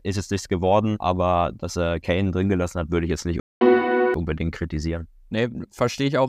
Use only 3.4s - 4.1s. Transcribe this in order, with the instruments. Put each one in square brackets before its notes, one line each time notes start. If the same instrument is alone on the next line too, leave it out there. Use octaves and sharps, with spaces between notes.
[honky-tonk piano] B3 F#4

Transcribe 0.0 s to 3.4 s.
Ist es nichts geworden, aber dass er Kane drin gelassen hat, würde ich jetzt nicht